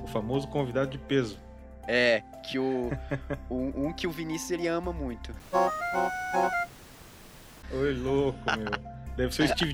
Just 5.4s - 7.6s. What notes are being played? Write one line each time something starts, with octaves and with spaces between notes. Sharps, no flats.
F#3 C4 F4 C#5
D#5
F5
F#3 C4 F4 F#5
F#3 C4 F4 G#5
F#5
F5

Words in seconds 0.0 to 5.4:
O famoso convidado de peso. É, que o um, um que o Vinícius ele ama muito.